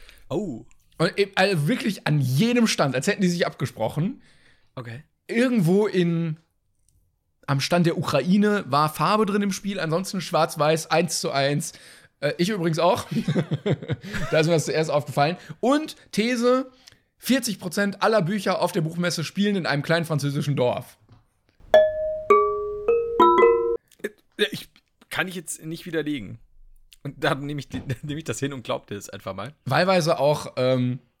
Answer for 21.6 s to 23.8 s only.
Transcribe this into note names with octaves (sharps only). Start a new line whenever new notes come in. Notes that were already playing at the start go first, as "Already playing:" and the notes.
D#5
G#4
A#4
F4 E6
F#4 A#4